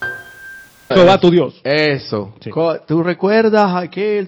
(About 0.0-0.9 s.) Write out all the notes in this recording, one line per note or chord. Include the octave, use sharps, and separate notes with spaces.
G6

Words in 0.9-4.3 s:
Jehová tu Dios. Eso. Sí. ¿Tú recuerdas aquel?